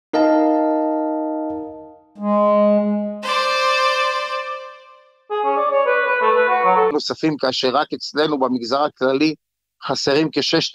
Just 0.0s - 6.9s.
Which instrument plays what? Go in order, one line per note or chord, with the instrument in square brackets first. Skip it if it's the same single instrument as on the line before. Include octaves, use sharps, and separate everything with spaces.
[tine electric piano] D#4 A#4 D#5 F5 A5
[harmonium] G#3
[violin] C5 D5
[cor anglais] G#4
C#4
D5
C#5
B4
B4
A3
B4
F#4
F#3
A4